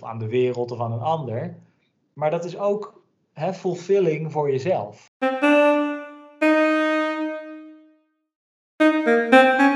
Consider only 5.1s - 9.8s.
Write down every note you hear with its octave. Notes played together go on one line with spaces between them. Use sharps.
C4
D4
D#4
D#4
A#3
C4
C#4